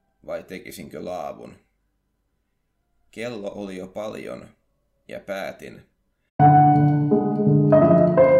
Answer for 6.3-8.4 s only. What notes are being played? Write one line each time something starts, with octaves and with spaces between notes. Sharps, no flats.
D3 F#5
D3
G#3
D3
D#5
F3 E5
C5